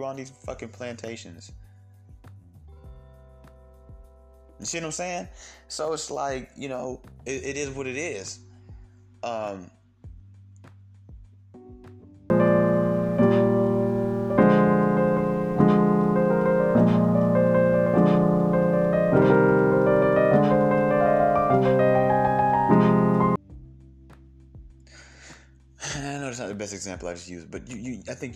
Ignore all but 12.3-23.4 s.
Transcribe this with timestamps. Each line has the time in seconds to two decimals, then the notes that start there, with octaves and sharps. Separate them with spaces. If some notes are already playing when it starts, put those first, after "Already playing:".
Already playing: A#2 F3 G#3 C5
12.40 D5
13.18 A#2 G3 D5
14.30 D5
14.38 D3 F3 G#3 C5
14.97 C5
15.17 C5
15.56 D3 F3 G#3
16.16 C5
16.30 A#4
16.46 C5
16.60 D5
16.75 A#2 D#5
16.77 F3 G#3
16.94 D#5
17.15 D5
17.35 C5
17.54 C5
17.74 D5
17.86 C5
17.93 D3 F3 G#3 D5
18.53 C5
18.73 D5
18.93 D#5
19.12 C3 D#3 G3 A#4
19.21 C5
19.30 A#4
19.72 C5
19.86 D5
20.02 D5
20.16 D#5
20.31 D3 D5
20.34 G#3
20.51 C5
20.71 C5
20.91 D5
21.01 F5
21.06 D#5
21.20 F5
21.35 D6
21.50 C3 F5
21.53 G3
21.65 C5
21.79 D#5
21.95 G5
22.10 G#5
22.25 G#5
22.39 G#5
22.53 A#5
22.69 C3 F3 G#3
23.20 C6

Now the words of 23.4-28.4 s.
I know it's not the best example I just used, but you, you, I think